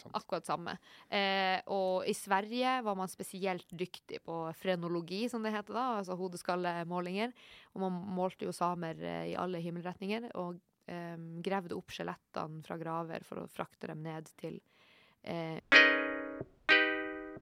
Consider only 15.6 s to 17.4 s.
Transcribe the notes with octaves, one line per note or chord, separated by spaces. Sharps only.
C#4 D#4 G#4 A#4 B4 D#5
D#4 G4 B4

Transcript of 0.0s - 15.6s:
Akkurat samme. Eh, og i Sverige var man spesielt dyktig på frenologi, som det heter da, altså hodeskallemålinger. Og man målte jo samer eh, i alle himmelretninger, og eh, gravde opp skjelettene fra graver for å frakte dem ned til eh,